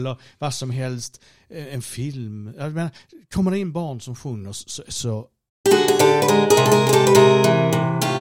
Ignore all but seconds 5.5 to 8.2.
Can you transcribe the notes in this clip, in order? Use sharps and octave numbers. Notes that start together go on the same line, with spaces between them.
G4
D3 F#4 G#4
G#4
D3 G4 A4
B4
G#3 G#4 A#4
G#4 A#4
C3
A4
G#4 A#4
G#3 G#4
G4 A4
B4
C3 G#4 A#4
E3
C3
A2 F4 G4